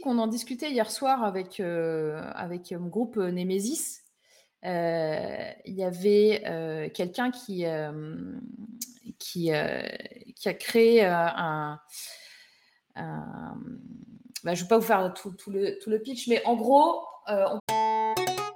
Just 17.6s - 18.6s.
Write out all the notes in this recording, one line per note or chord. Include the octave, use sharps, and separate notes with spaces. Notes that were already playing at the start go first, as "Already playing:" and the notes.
A3
F#4
F#4
G#4